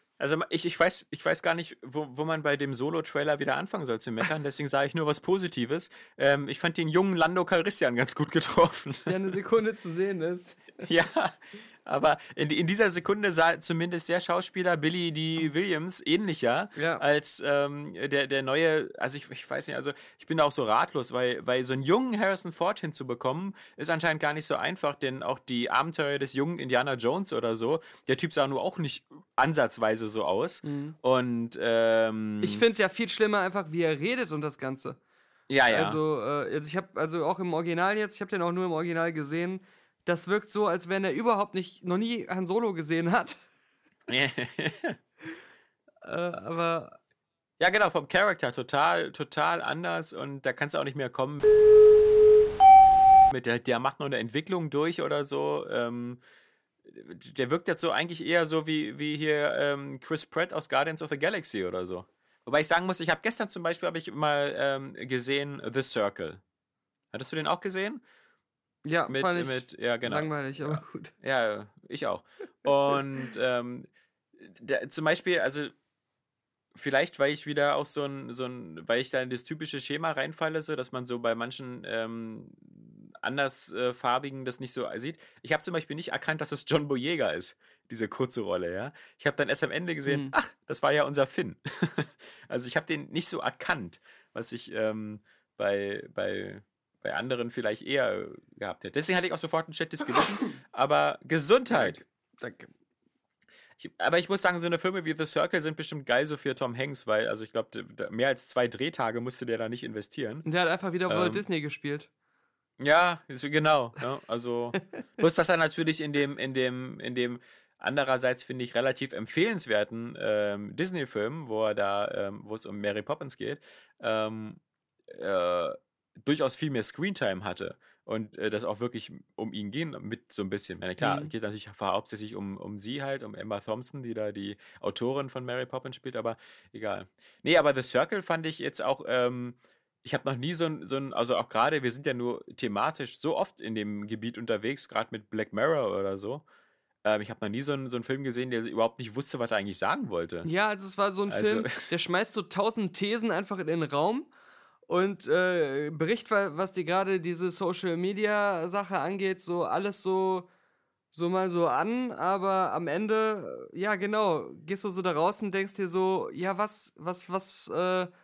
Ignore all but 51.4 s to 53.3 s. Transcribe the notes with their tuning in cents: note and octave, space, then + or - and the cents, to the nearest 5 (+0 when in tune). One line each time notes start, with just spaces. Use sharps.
G#4 +40
G5 -30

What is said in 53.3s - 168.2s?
mit, der, der macht noch eine Entwicklung durch oder so. Ähm, der wirkt jetzt so eigentlich eher so wie, wie hier ähm, Chris Pratt aus Guardians of the Galaxy oder so. Wobei ich sagen muss, ich habe gestern zum Beispiel habe ich mal ähm, gesehen The Circle. Hattest du den auch gesehen? Ja, Mit, fand ich mit, ja, genau. langweilig, aber gut. Ja, ich auch. Und ähm, der, zum Beispiel, also vielleicht, weil ich wieder auch so ein, so ein, weil ich da in das typische Schema reinfalle, so, dass man so bei manchen ähm, andersfarbigen das nicht so sieht. Ich habe zum Beispiel nicht erkannt, dass es John Boyega ist, diese kurze Rolle, ja. Ich habe dann erst am Ende gesehen, Hm. ach, das war ja unser Finn. also ich habe den nicht so erkannt, was ich ähm, bei, bei, bei anderen vielleicht eher gehabt hätte. Deswegen hatte ich auch sofort ein schlechtes Gewissen. Aber Gesundheit. Danke. Ich, aber ich muss sagen, so eine Filme wie The Circle sind bestimmt geil so für Tom Hanks, weil, also ich glaube, mehr als zwei Drehtage musste der da nicht investieren. Und der hat einfach wieder Walt Ähm, Disney gespielt. Ja, genau. Ja, also, bloß, dass er natürlich in dem, in dem, in dem andererseits finde ich relativ empfehlenswerten ähm, Disney-Film, wo er da, ähm, wo es um Mary Poppins geht, ähm, äh, durchaus viel mehr Screentime hatte und äh, das auch wirklich um ihn ging mit so ein bisschen. Ja, klar, Mhm. geht natürlich hauptsächlich um, um sie halt, um Emma Thompson, die da die Autorin von Mary Poppins spielt, aber egal. Nee, aber The Circle fand ich jetzt auch, ähm, ich habe noch nie so ein, so ein, also auch gerade, wir sind ja nur thematisch so oft in dem Gebiet unterwegs, gerade mit Black Mirror oder so. Ähm, ich habe noch nie so einen, so einen Film gesehen, der überhaupt nicht wusste, was er eigentlich sagen wollte. Ja, also es war so ein Also- Film, der schmeißt so tausend Thesen einfach in den Raum und äh, bericht, wa- was dir gerade diese Social Media Sache angeht, so alles so so mal so an, aber am Ende, äh, ja genau, gehst du so da raus und denkst dir so, ja, was, was, was äh,